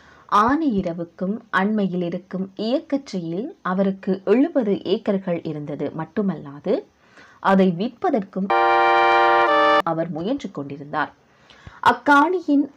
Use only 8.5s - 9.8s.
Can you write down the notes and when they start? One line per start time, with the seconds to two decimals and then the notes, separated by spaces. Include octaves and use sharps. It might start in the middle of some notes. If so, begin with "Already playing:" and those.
Already playing: F4 A#4 D5 G5
9.45 D#4 A4 D5 G5